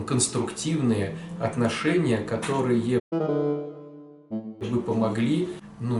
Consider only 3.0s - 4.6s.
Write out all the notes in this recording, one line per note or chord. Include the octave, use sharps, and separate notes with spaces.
E3
D#3
D3
A2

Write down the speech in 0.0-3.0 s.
конструктивные отношения, которые